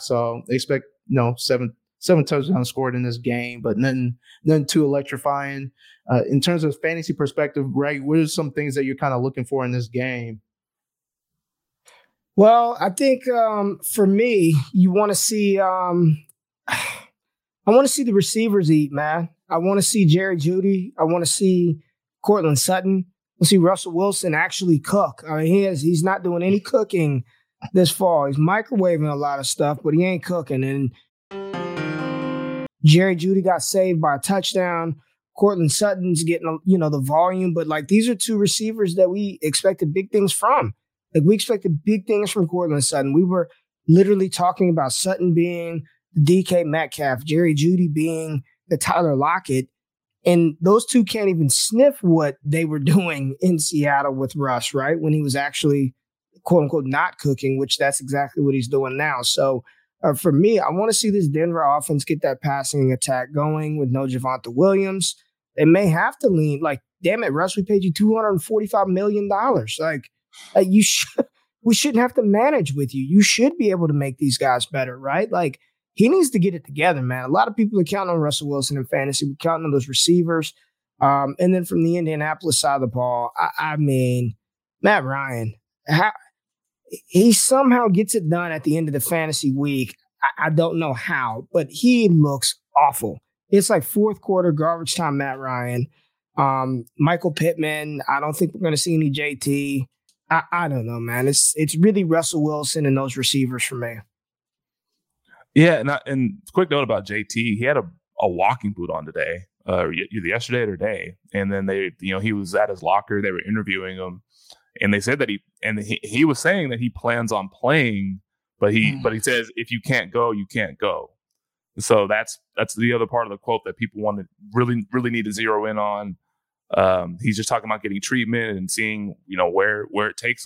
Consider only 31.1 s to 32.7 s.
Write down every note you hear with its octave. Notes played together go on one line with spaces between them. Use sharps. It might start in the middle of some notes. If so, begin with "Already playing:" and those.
G3
F3
D#3
C4
C4